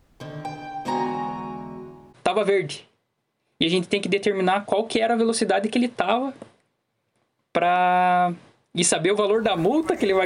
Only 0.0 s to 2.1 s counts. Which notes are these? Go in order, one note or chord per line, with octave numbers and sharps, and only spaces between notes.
D3 D#3
G5
E2 D3 G#3 F#4 G#5 A#5